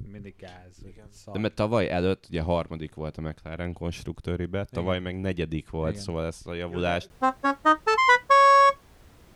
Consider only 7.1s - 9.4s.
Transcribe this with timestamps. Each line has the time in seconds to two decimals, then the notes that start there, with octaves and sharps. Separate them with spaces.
7.22 C4 C5
7.44 C#4 C#5
7.65 D#4 D#5
7.87 A4 A5
7.98 C6
8.08 B4 B5
8.30 C#5 C#6